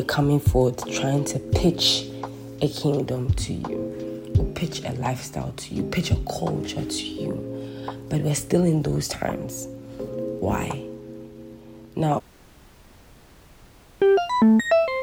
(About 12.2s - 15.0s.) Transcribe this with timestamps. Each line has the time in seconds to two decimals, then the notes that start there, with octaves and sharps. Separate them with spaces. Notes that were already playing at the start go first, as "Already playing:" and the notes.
14.02 G4
14.17 F5
14.29 B5
14.42 A3
14.60 A#6
14.71 E5
14.88 C5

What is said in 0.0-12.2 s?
coming forward trying to pitch a kingdom to you, or pitch a lifestyle to you, pitch a culture to you. But we're still in those times. Why? Now,